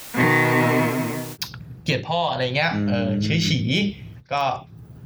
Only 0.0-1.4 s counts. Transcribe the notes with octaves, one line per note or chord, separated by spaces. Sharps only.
B2 D#3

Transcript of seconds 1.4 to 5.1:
เกลียดพ่ออะไรเงี้ยเออชื่อฉีก็